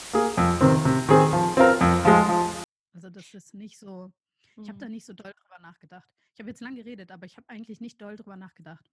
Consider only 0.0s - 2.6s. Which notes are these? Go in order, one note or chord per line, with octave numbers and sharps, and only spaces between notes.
A#3 G#4
F2
C3 D#3 C4
C3
D#3 C4 G#4
F3
C4 F4 A#4
F2
F3 G#3 F4
F3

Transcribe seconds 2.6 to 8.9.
Also das ist nicht so, ich habe da mhm. nicht so doll drüber nachgedacht. Ich habe jetzt lang geredet, aber ich habe eigentlich nicht doll drüber nachgedacht.